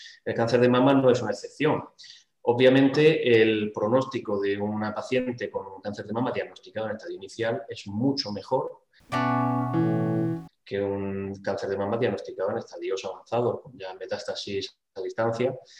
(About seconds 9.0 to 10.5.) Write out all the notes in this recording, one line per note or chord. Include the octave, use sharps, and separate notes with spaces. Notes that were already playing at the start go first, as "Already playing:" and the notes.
B2 B3 C#4 F#4 D5 E5 A5
A2 E3